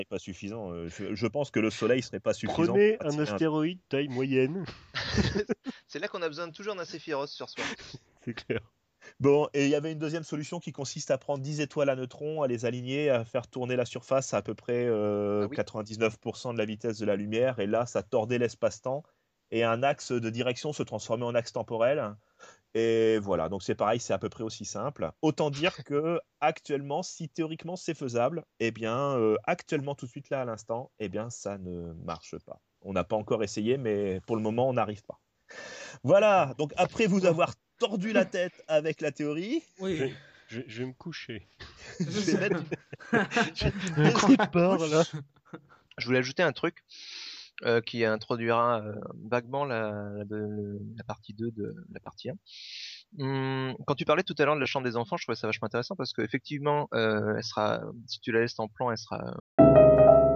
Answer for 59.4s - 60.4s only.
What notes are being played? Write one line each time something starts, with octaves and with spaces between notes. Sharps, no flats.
C#2 C3 D#3 E5
D#5
D#5
E5